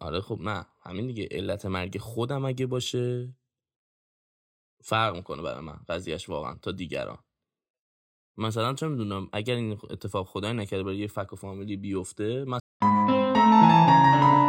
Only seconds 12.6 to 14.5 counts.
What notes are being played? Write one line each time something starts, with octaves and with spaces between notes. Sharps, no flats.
G#2 B5
C4
A3 A#5
A5
E3 G#5
A5
C#3 A#5
A#5
D4
B5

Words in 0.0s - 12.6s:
آره خب نه. همین دیگه. علت مرگ خودم اگه باشه فرق می‌کنه برای من قضیهش واقعا تا دیگران. مثلا چه می‌دونم اگر این اتفاق خدای نکرده برای یه فک و فامیلی بیفته من